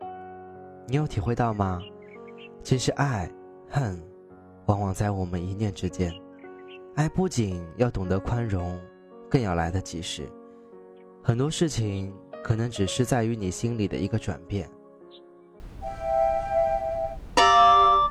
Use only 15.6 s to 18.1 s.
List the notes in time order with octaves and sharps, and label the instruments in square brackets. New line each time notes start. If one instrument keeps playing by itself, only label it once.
[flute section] E5 G5
[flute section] G4 F5 E6 [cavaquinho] D5 A#5